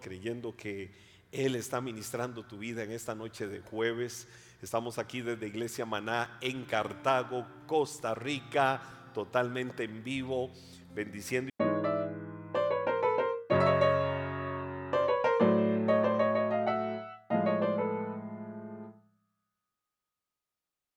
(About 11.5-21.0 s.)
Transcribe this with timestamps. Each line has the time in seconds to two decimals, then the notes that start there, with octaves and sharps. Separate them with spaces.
11.59 G#2 E3 G#3 C#5 D#5
11.84 D5 E5
12.54 C5 D5
12.70 B4 C#5
12.87 A#4 C5
13.02 A4 B4
13.18 A#4 C5
13.50 F#2 C#3 F#3 C#5 D#5
13.60 E5
13.66 C#5 D#5
13.81 C#5 D#5
14.93 C5 D5
15.08 B4 C#5
15.24 A#4 C5
15.40 A2 F#3 A3 C5 D5
15.88 C#5 D#5
16.03 C5 D5
16.19 C#5 D#5
16.35 C#5 D#5
16.51 D#5 F5
16.66 E5 F#5
17.30 A2 F3 G#3 D#5 F5
17.46 C#5 D#5
17.61 C5 D5
17.78 A4 B4